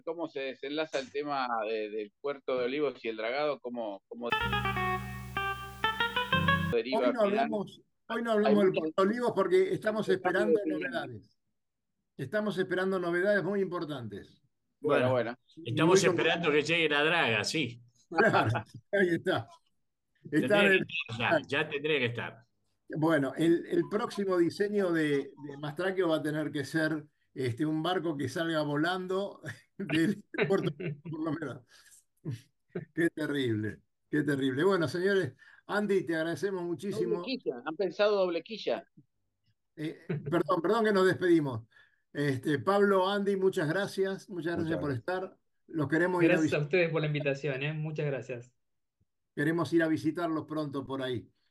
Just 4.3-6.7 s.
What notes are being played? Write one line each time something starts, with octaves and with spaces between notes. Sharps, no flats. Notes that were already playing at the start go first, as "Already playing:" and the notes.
A4
C2 B2 G3 A#4
G#4
G4
F#4
G4
A4
A#4
B4
F#2 C#3 E3 G3 C5
C#5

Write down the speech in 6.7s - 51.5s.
deriva hoy no hablamos, hoy no hablamos Hay del Puerto Olivos porque estamos esperando de novedades. Estamos esperando novedades muy importantes. Bueno, Bueno, bueno. estamos con- esperando que llegue la draga, sí. Claro, ahí está. Está Tendría en que el- estar ya, ya tendría que estar. Bueno, el, el próximo diseño de, de Mastraquio va a tener que ser este, un barco que salga volando del puerto, por lo menos. Qué terrible, qué terrible. Bueno, señores, Andy, te agradecemos Doble muchísimo. quilla, han pensado doble quilla. Eh, perdón, perdón que nos despedimos. Este, Pablo, Andy, muchas gracias. Muchas gracias Muchas por estar. Los queremos ir a, Gracias a ustedes por la invitación, ¿eh? Muchas gracias. queremos ir a visitarlos pronto por ahí.